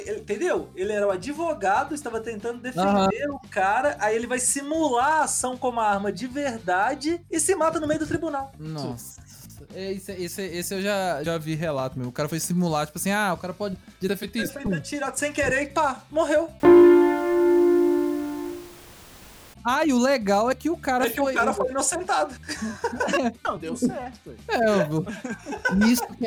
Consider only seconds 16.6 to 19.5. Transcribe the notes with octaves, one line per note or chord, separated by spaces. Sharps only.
D4 F4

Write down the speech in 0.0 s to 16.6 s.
ele- entendeu? Ele era o advogado, estava tentando defender o cara, aí ele vai simular a ação como uma arma de verdade e se mata no meio do tribunal. Nossa. É, Esse, esse, esse eu já, já vi relato, meu. O cara foi simular, tipo assim, ah, o cara pode ter feito Ele isso. foi atirado sem querer e pá, morreu.